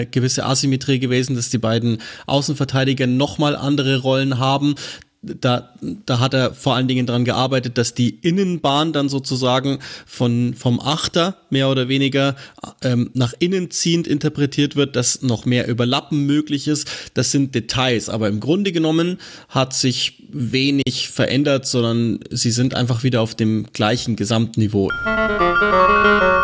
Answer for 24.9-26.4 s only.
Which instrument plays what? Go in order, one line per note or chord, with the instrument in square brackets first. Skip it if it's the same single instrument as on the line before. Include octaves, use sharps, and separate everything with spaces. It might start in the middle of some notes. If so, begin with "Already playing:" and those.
Already playing: [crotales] F6
[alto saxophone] A3
A3
G#3
[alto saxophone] F3 [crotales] D6
[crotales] F6
[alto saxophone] G#3
[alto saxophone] F#3 [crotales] D6
[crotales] C#6
[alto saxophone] G#3 [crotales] D6
[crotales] F#6
[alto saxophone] G#3 [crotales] F6
[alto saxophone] F#3